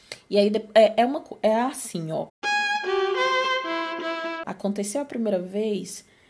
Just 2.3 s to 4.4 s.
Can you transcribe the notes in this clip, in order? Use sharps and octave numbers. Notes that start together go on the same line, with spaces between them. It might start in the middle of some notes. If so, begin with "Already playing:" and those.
G#5
F#4 G4
C5
E4
E4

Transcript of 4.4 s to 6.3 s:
Aconteceu a primeira vez.